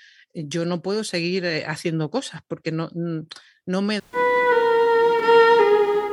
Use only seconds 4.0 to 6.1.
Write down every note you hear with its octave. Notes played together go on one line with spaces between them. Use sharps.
B4
A#4
A#4
G#4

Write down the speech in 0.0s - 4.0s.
eh, yo no puedo seguir eh, haciendo cosas porque no, mm, no me